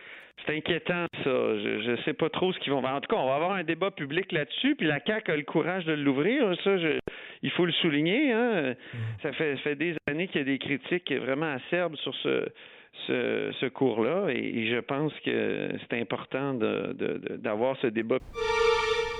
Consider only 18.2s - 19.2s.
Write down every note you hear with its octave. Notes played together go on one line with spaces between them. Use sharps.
A4 A#4 D6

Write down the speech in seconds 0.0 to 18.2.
c'est inquiétant, ça. Je, je sais pas trop ce qu'ils vont faire. En tout cas, on va avoir un débat public là-dessus, puis la CAQ a le courage de l'ouvrir. Ça, je, il faut le souligner. Hein. Ça, fait, ça fait des années qu'il y a des critiques vraiment acerbes sur ce, ce, ce cours-là, et, et je pense que c'est important d'avoir ce débat